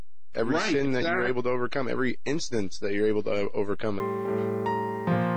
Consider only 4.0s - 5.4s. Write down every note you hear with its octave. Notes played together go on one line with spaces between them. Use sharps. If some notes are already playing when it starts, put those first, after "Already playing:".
Already playing: A2 G3 C6
A2 G3
A#5
A#2 F3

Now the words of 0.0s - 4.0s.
Every Right, sin that you're able to overcome, every instance that you're able to overcome